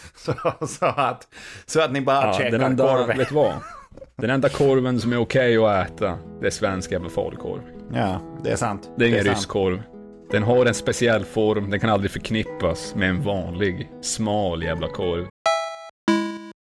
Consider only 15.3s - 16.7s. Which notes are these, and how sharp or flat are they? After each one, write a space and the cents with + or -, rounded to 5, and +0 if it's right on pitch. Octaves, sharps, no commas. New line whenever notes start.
E5 +0 G#5 -35 E6 +0
G#3 +0 E4 +0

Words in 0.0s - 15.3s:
så, så att, så att ni bara Ja, käkar den enda, korven. vet vad? Den enda korven som är okej att äta, det är svensk jävla falukorv. Ja, det är sant. Det är ingen rysk korv. Den har en speciell form, den kan aldrig förknippas med en vanlig, smal jävla korv.